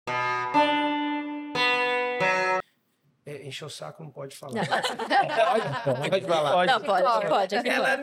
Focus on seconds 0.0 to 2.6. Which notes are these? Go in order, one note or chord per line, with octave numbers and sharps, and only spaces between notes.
B2
D4
B3
F#3